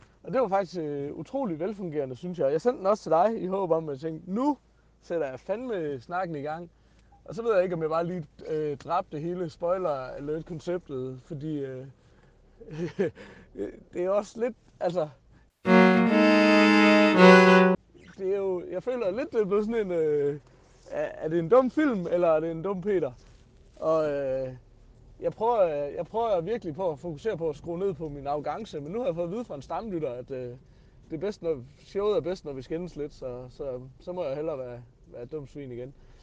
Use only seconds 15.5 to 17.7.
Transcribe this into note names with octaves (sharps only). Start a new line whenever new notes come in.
F#3 A#3
G#3 D#4 A4
F#3 G4 B4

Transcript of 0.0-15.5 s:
Og det var faktisk øh, utrolig velfungerende, synes jeg. Jeg sendte den også til dig i håb om, at jeg tænkte, nu sætter jeg fandme snakken i gang. Og så ved jeg ikke, om jeg bare lige øh, dræbte hele spoiler alert konceptet, fordi øh, det er også lidt, altså,